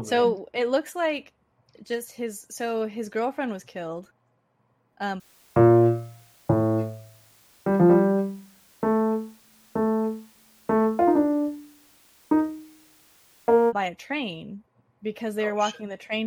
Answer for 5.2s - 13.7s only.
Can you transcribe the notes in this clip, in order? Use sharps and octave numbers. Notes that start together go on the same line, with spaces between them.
A#2
A2
G3
F3
G3
A3
A3
A3
F4
D#4
D4
D#4
A#3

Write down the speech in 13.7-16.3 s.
by a train because they were Oh, walking the train